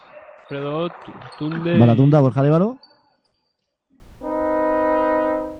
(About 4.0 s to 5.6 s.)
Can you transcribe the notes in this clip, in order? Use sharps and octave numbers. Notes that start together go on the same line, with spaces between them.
C4 D#4 B4